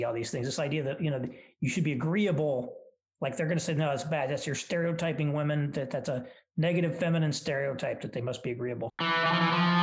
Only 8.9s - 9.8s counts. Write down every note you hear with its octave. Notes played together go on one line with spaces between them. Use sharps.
E3
E3
F3
E3
F3